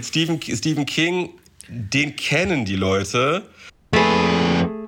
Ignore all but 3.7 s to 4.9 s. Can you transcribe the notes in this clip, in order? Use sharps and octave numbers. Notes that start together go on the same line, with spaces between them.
F2 A3 G#4 B4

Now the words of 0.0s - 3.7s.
Stephen Stephen King, den kennen die Leute